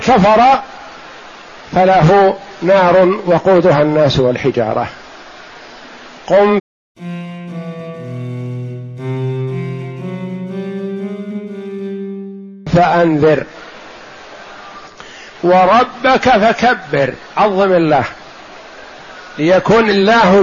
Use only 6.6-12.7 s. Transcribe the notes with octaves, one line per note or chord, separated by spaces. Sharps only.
F3
E3
B2
C3
F3
F#3
G3
G#3
G3